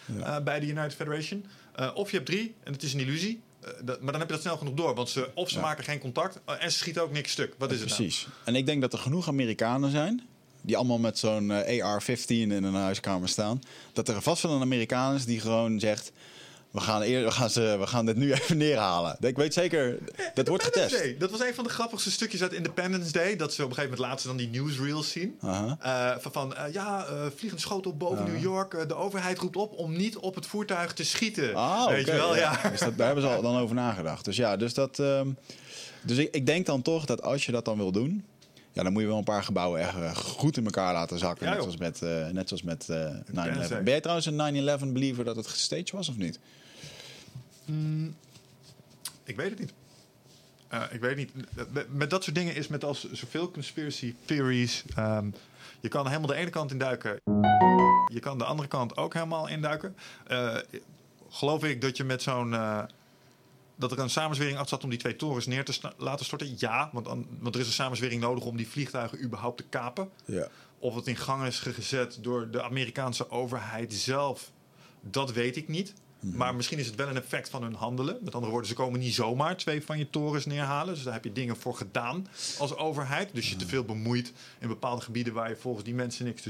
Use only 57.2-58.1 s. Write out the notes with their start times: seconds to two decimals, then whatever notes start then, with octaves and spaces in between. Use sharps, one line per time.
57.27 G#2
57.44 F#5
57.61 F#3 B3 A#5
57.79 B5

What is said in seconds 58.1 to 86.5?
Je kan de andere kant ook helemaal induiken. Eh, geloof ik dat je met zo'n. Dat er een samenzwering achter zat om die twee torens neer te laten storten? Ja, want, want er is een samenzwering nodig om die vliegtuigen überhaupt te kapen. Ja. Of het in gang is gezet door de Amerikaanse overheid zelf, dat weet ik niet. Maar misschien is het wel een effect van hun handelen. Met andere woorden, ze komen niet zomaar twee van je torens neerhalen. Dus daar heb je dingen voor gedaan als overheid. Dus je te veel bemoeit in bepaalde gebieden waar je volgens die mensen niks te